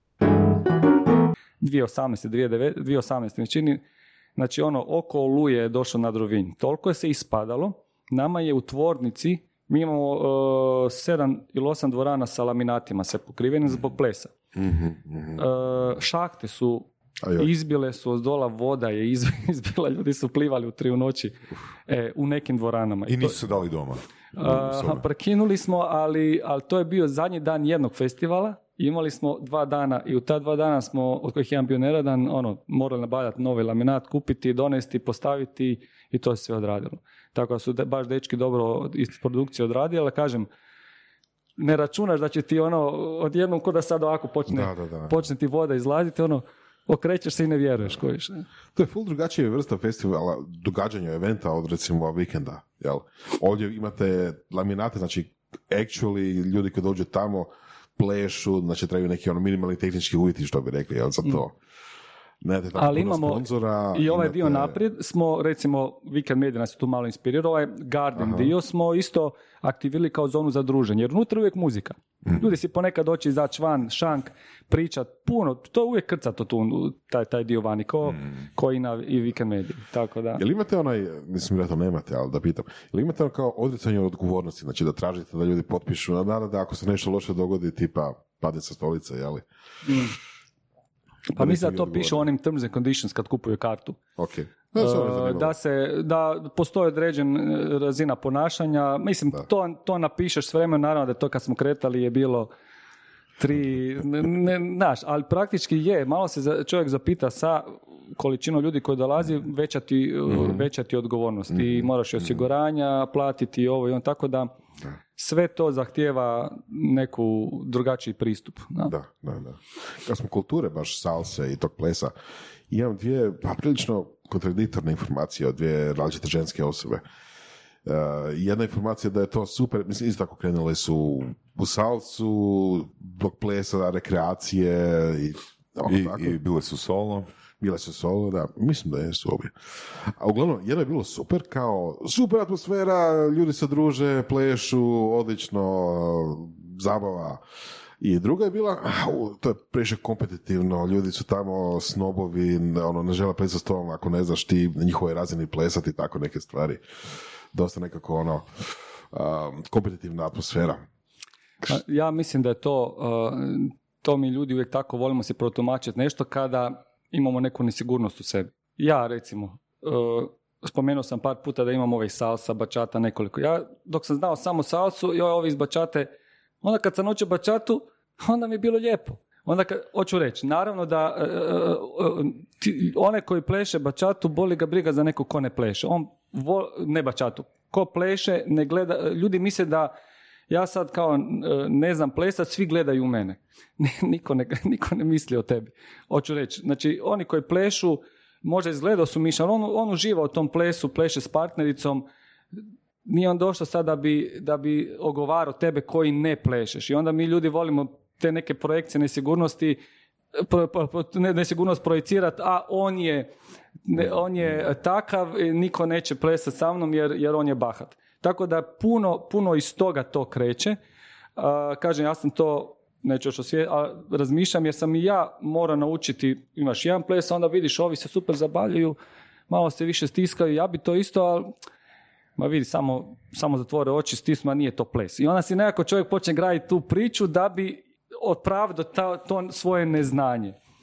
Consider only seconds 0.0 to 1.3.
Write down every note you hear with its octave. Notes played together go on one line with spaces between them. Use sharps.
G2 E3 G#3 A3 D4 F#4
E3 F#4
C#4 D4 F#4 A#4
E3 A3 B3 A4 A#4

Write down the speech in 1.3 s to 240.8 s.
2018. 2009, 2018. mi čini, znači ono, oko oluje je došlo na Rovinj. Toliko je se ispadalo, nama je u tvornici, mi imamo uh, sedam ili osam dvorana sa laminatima se pokrivenim zbog plesa. Uh, šahte su Ajoj. izbile su od dola voda je iz- izbila, ljudi su plivali u tri u noći e, u nekim dvoranama. I nisu se dali doma. Aha, prekinuli smo, ali, ali to je bio zadnji dan jednog festivala. Imali smo dva dana i u ta dva dana smo, od kojih jedan bio neradan, ono, morali nabavljati novi laminat, kupiti, donesti, postaviti i to se sve odradilo. Tako da su de- baš dečki dobro iz produkcije odradili, ali kažem, ne računaš da će ti ono odjednom ko da sad ovako počne, Da, da, da. počne ti voda izlaziti, ono okrećeš se i ne vjeruješ kojiš. ne? To je full drugačija vrsta festivala, događanja eventa od recimo vikenda. Jel? Ovdje imate laminate, znači actually ljudi koji dođu tamo plešu, znači trebaju neki ono minimalni tehnički uvjeti što bi rekli, jel, za to. Nemate tako Ali imamo sponzora, i ovaj dio naprijed smo, recimo, Weekend Media nas je tu malo inspirirao, ovaj Garden dio smo isto aktivirali kao zonu za druženje, jer unutra je uvijek muzika. Mhm. Ljudi si ponekad doći izaći van, šank, pričat, puno, to je uvijek krcato tu, taj, taj dio vani, ko, Mhm. ko i na i Weekend Media, tako da. Jel imate onaj, mislim vjerojatno nemate, ali da pitam, jel imate ono kao odricanje od odgovornosti, znači da tražite da ljudi potpišu, na nada da ako se nešto loše dogodi, tipa pade sa stolice, jeli? Pa mislim da to piše u onim terms and conditions kad kupuju kartu. Ok. Da, se ono E, zanimalo. da se, da postoji određen e, razina ponašanja, mislim, to, to napišeš s vremenom, naravno da to kad smo kretali je bilo tri, ne, znaš, ali praktički je, malo se za- čovjek zapita sa količinom ljudi koji dolazi, veća ti, veća ti odgovornost i moraš i osiguranja platiti i ovo i on, tako da sve to zahtijeva neku drugačiji pristup. da. Da, da, da. Kad smo kulture, baš salse i tog plesa, imam dvije, pa prilično kontradiktorne informacije od dvije različite ženske osobe. Uh, jedna informacija da je to super, mislim, isto tako krenule su u salsu, dok plesa, rekreacije i, I, tako. I bile su solo. Bile su solo, da, mislim da jesu obje. A uglavnom, jedno je bilo super, kao super atmosfera, ljudi se druže, plešu, odlično, zabava. I druga je bila, to je previše kompetitivno, ljudi su tamo snobovi, ono, ne žele plesati s tobom ako ne znaš ti na njihovoj razini plesati, tako neke stvari. Dosta nekako ono, kompetitivna atmosfera. Pa, Ja mislim da je to, to mi ljudi uvijek tako volimo se protumačiti nešto kada imamo neku nesigurnost u sebi. Ja recimo, uh, spomenuo sam par puta da imam ovaj salsa, bačata, nekoliko. Ja dok sam znao samo salsu i ovi iz bačate, onda kad sam naučio bačatu, onda mi je bilo lijepo. Onda kad, hoću reći, naravno da uh, uh, one koji pleše bačatu, boli ga briga za neko ko ne pleše. On vo, ne bačatu. Ko pleše, ne gleda, ljudi misle da ja sad kao e, ne znam plesat, svi gledaju u mene. niko, ne, niko ne misli o tebi. Hoću reći, znači oni koji plešu, možda izgledao su miša, ali on, on uživa u tom plesu, pleše s partnericom, nije on došao sad da bi, da bi ogovarao tebe koji ne plešeš. I onda mi ljudi volimo te neke projekcije nesigurnosti, pro- pro- pro- ne, nesigurnost projicirati, a on je, ne, on je takav, niko neće plesati sa mnom jer, jer on je bahat. Tako da puno, puno iz toga to kreće. A, kažem, ja sam to neću još osvije, a razmišljam jer sam i ja mora naučiti, imaš jedan ples, onda vidiš ovi se super zabavljaju, malo se više stiskaju, ja bi to isto, ali ma vidi, samo, samo zatvore oči, stisma, nije to ples. I onda si nekako čovjek počne graditi tu priču da bi opravdao ta- to svoje neznanje.